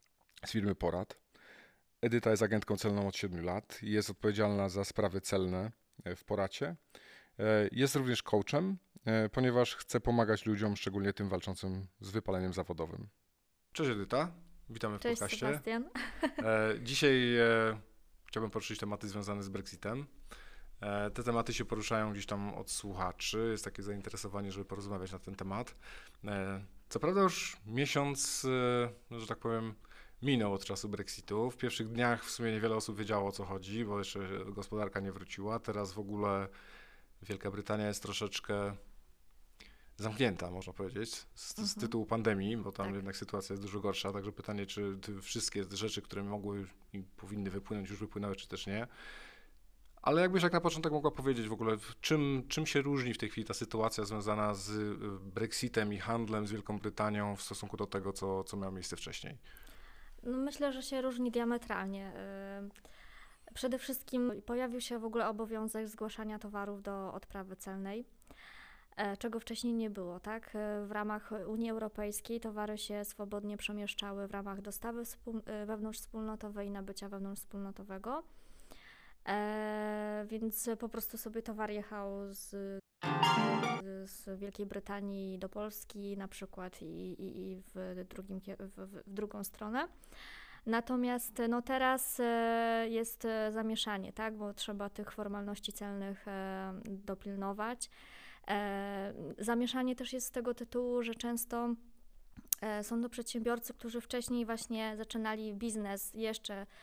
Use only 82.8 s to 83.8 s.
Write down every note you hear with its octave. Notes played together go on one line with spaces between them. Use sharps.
E2 D3 F3 G4
A#5 C6 D6 F6 G#6
A3 A#3 D4 G4 E5 G5
A#4 F#5 D6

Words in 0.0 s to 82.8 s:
z firmy Porad. Edyta jest agentką celną od 7 lat i jest odpowiedzialna za sprawy celne e, w Poracie. Jest również coachem, ponieważ chce pomagać ludziom, szczególnie tym walczącym z wypaleniem zawodowym. Cześć Edyta, witamy w Cześć, podcaście. Sebastian. E, dzisiaj e, chciałbym poruszyć tematy związane z Brexitem. E, te tematy się poruszają gdzieś tam od słuchaczy, jest takie zainteresowanie, żeby porozmawiać na ten temat. Co prawda już miesiąc, że tak powiem, minął od czasu Brexitu. W pierwszych dniach w sumie niewiele osób wiedziało o co chodzi, bo jeszcze gospodarka nie wróciła. Teraz w ogóle Wielka Brytania jest troszeczkę zamknięta, można powiedzieć, z, mhm. z tytułu pandemii, bo tam tak. jednak sytuacja jest dużo gorsza. Także pytanie, czy wszystkie rzeczy, które mogły i powinny wypłynąć, już wypłynęły, czy też nie. Ale jakbyś jak na początek mogła powiedzieć w ogóle, czym, czym się różni w tej chwili ta sytuacja związana z y, Brexitem i handlem z Wielką Brytanią w stosunku do tego, co, co miało miejsce wcześniej? No myślę, że się różni diametralnie. Y, przede wszystkim pojawił się w ogóle obowiązek zgłaszania towarów do odprawy celnej. E, czego wcześniej nie było, tak? E, w ramach Unii Europejskiej towary się swobodnie przemieszczały w ramach dostawy e, wewnątrzwspólnotowej i nabycia wewnątrzwspólnotowego. E, więc po prostu sobie towar jechał z,